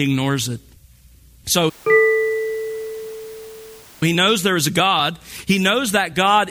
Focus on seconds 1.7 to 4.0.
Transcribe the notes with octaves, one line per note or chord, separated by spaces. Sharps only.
A4 B6